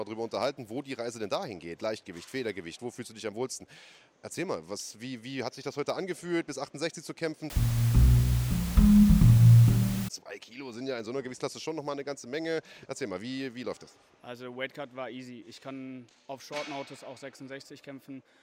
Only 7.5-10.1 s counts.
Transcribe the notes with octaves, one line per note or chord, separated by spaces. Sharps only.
A#2
B1
F3
G#3
F3
A#2
G3